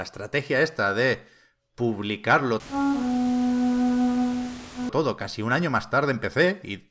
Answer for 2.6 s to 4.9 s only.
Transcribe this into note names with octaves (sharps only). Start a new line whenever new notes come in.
C#4
B3
B3